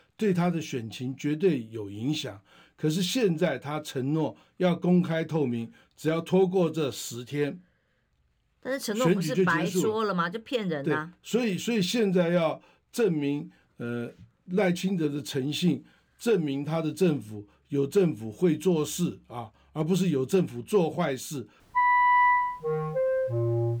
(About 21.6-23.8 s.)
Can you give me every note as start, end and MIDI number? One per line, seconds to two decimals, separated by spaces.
21.76 22.54 83
22.63 22.89 51
22.95 23.24 72
23.29 23.76 46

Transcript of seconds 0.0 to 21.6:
对他的选情绝对有影响。可是现在他承诺要公开透明，只要拖过这十天，但是承诺不是白说了吗？就骗人啊！所以，所以现在要证明呃赖清德的诚信，证明他的政府有政府会做事啊，而不是有政府做坏事。